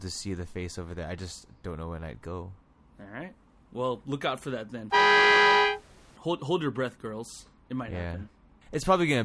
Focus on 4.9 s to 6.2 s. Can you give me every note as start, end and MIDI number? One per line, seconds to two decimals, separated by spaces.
4.94 5.71 68
4.94 5.71 79
4.94 5.71 83